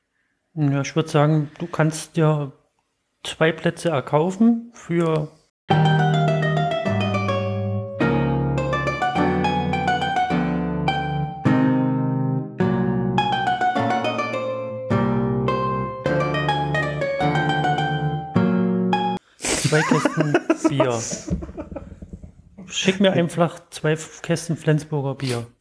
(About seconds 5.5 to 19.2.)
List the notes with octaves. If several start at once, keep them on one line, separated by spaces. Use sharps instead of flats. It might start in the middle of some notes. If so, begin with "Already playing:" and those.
D#2 D#3 G3 G5
G5
F#5
F5
E5
D#5
F5
E5
G#2 D#3 G3 E5
D#5
D5
C#5
C#2 C#3 F3 A#3 D#4
C5
D5
D5
F#5
F2 D3 F#3 B3 D4 G5
G#5
G5
F#5
G5
F#5
D2 D3 F3 B3 G5
G5
C3 D#3 G#3 C4 D#4
C2 A#2 F#3
G#5
G5
F#5
F#5
A#2 F#3 A3 C#4 F5
F#5
D#5
D5
C5
C2 A#2 G3
C5
D2 D3 F3 C5
D5
D#5
G#5
D#5
D5
C#5
D#2 D3 F3 F#5
G5
G5
F#5
G5
A#2 F#3 A#3
G#5